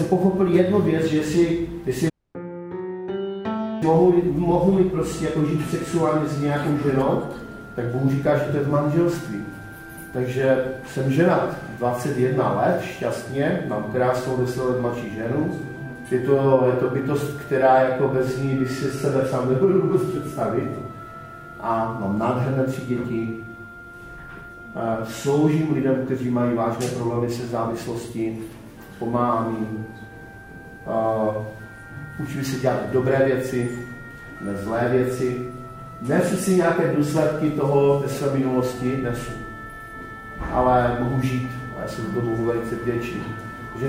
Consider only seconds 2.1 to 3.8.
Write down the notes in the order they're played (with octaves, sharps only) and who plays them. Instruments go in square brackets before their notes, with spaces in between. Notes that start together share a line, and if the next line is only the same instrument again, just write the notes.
[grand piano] F3
F#3
G3
A3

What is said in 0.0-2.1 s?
pochopil jednu věc, že jestli, jestli